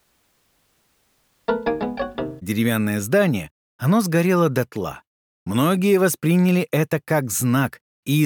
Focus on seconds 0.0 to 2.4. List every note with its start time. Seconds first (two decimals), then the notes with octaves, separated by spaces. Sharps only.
1.48 A3 A#4 B4
1.66 D#2 A#3 G#5 D6
1.81 G#3 B3
1.98 F#4 C#5 G5
2.18 D#2 C3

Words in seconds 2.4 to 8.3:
деревянное здание, оно сгорело дотла. Многие восприняли это как знак, и